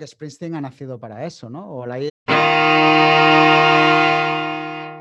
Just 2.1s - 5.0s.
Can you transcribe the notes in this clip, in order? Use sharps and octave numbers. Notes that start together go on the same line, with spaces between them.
D#3 D#4 F4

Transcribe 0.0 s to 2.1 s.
que Springsteen ha nacido para eso, ¿no? O la E